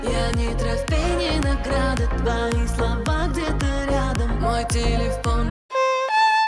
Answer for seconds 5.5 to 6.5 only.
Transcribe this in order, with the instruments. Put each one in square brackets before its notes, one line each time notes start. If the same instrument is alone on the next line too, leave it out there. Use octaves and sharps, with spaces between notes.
[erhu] C5
A5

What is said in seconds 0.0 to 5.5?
Я не трофей, не награда, твои слова где-то рядом. Мой телефон